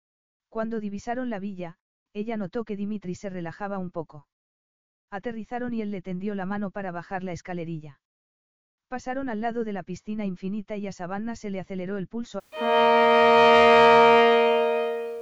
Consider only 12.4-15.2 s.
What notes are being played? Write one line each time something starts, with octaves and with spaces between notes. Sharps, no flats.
A#3 D#5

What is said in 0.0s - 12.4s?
Cuando divisaron la villa, ella notó que Dimitri se relajaba un poco. Aterrizaron y él le tendió la mano para bajar la escalerilla. Pasaron al lado de la piscina infinita y a Savannah se le aceleró el pulso